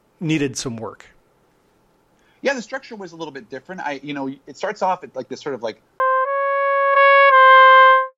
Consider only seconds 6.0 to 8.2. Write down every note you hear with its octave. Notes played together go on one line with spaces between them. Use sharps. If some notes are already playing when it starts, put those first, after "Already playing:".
Already playing: C5
C#5
C#5
C5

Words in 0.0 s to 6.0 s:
needed some work. Yeah, the structure was a little bit different. I, you know, it starts off at like this sort of like